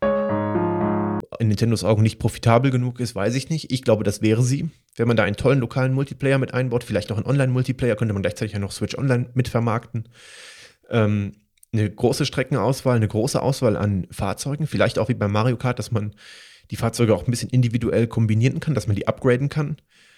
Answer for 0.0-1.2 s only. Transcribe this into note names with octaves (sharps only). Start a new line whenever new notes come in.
G#3 C#5
G#2
F3
G#2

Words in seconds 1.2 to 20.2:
in Nintendos Augen nicht profitabel genug ist, weiß ich nicht. Ich glaube, das wäre sie. Wenn man da einen tollen lokalen Multiplayer mit einbaut, vielleicht noch einen Online-Multiplayer, könnte man gleichzeitig ja noch Switch Online mitvermarkten. Ähm, eine große Streckenauswahl, eine große Auswahl an Fahrzeugen, vielleicht auch wie bei Mario Kart, dass man die Fahrzeuge auch ein bisschen individuell kombinieren kann, dass man die upgraden kann.